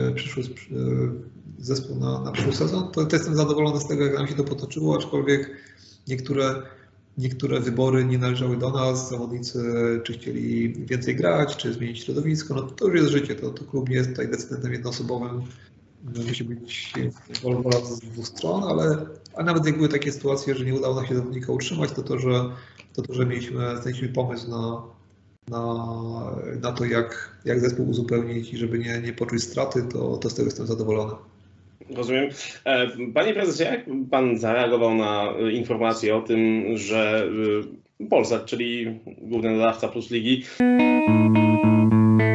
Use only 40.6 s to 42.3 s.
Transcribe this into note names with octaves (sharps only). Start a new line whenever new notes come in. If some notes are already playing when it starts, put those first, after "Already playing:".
Already playing: B3
D#4
A2
D#4
A2
A2
A3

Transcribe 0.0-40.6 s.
e, przyszły zespół na, na przyszły sezon, to, to jestem zadowolony z tego, jak nam się to potoczyło, aczkolwiek niektóre Niektóre wybory nie należały do nas, zawodnicy czy chcieli więcej grać, czy zmienić środowisko, no to już jest życie, to, to klub nie jest tutaj decydentem jednoosobowym, musi być wola z dwóch stron, ale, ale nawet jak były takie sytuacje, że nie udało nam się zawodnika utrzymać, to to, że, to, to, że mieliśmy, znaleźliśmy pomysł na, na, na to, jak, jak zespół uzupełnić i żeby nie, nie poczuć straty, to, to z tego jestem zadowolony. Rozumiem. E, panie prezesie, jak pan zareagował na informację o tym, że e, Polsat, czyli główny nadawca Plus Ligi,